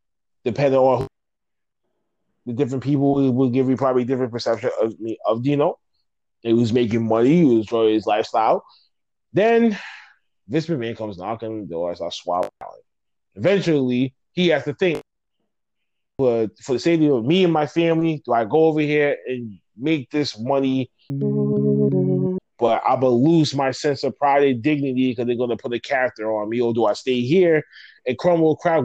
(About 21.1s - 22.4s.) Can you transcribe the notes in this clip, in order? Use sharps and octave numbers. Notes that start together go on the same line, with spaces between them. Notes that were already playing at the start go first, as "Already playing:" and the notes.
Already playing: C#3
G#3
C#3
F#3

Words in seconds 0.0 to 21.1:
depending on the different people will give you probably different perception of me of Dino. He was making money, he was enjoying his lifestyle. Then Vince McMahon comes knocking on the door, I swallowing. Eventually, he has to think, but for the safety of me and my family, do I go over here and make this money,